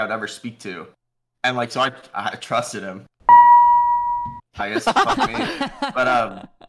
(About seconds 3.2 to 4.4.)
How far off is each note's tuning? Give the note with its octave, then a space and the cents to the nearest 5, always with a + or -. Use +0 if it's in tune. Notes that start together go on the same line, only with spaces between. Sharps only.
B5 -45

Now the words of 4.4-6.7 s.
I guess fuck me, but um.